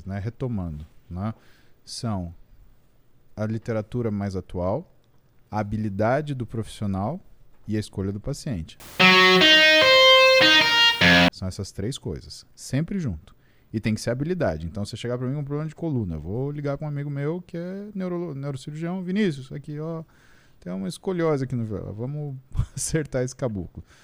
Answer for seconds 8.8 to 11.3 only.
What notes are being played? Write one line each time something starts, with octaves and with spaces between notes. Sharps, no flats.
F#3
D#4
C5
D#4
A#4
F2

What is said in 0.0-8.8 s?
né? Retomando, né? São a literatura mais atual, a habilidade do profissional e a escolha do paciente.